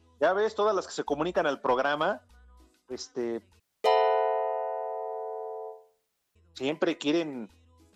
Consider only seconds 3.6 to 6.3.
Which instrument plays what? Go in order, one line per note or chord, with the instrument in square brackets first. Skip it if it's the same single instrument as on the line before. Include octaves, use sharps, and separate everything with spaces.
[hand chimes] A4 C5 E5 F#5 A5 B5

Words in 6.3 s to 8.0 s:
siempre quieren